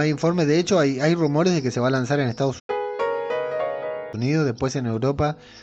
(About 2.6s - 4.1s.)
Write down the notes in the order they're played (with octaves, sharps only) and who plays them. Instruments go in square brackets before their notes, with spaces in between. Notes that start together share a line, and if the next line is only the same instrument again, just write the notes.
[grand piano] G#4 B4
A#4 C#5
B4 D#5
D#5
C#5 F5
B4 D#5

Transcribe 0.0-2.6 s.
hay informes. De hecho, hay, hay rumores de que se va a lanzar en Estados